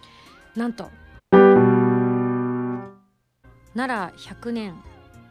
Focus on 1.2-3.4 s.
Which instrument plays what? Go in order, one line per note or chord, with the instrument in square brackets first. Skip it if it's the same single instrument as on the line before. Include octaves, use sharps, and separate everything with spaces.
[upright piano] G3 [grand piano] B3 G4
[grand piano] B2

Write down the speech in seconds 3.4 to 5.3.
奈良100年